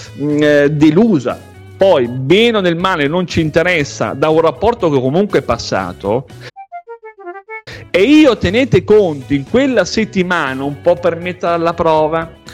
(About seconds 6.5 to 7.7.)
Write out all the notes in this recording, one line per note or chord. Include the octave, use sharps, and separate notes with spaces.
G5
F5
A#4
A4
G4
F4
G4
A4